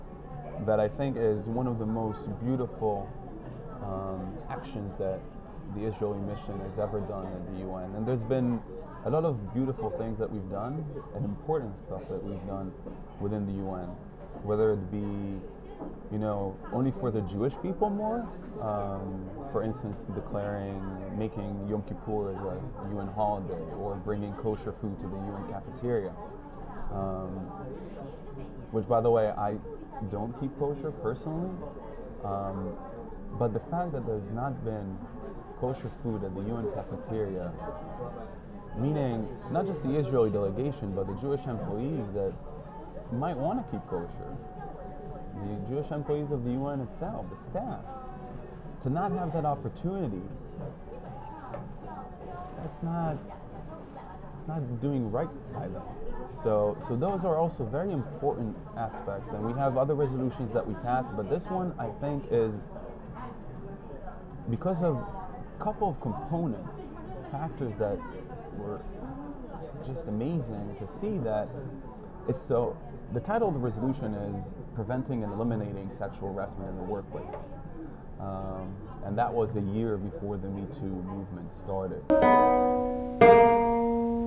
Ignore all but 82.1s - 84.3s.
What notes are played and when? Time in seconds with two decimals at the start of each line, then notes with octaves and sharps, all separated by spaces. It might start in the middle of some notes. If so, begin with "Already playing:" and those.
Already playing: C#4 D#4
82.22 B3
83.21 A#3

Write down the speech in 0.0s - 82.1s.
that I think is one of the most beautiful um, actions that the Israeli mission has ever done at the UN. And there's been a lot of beautiful things that we've done and important stuff that we've done within the UN, whether it be you know, only for the Jewish people more. Um, for instance, declaring, making Yom Kippur as a UN holiday, or bringing kosher food to the UN cafeteria. Um, which, by the way, I don't keep kosher personally. Um, but the fact that there's not been kosher food at the UN cafeteria, meaning not just the Israeli delegation, but the Jewish employees that might want to keep kosher, the Jewish employees of the UN itself, the staff, to not have that opportunity, that's not it's not doing right by them. So so those are also very important aspects and we have other resolutions that we passed, but this one I think is because of a couple of components, factors that were just amazing to see that it's so the title of the resolution is preventing and eliminating sexual harassment in the workplace. Um, and that was a year before the Me Too movement started.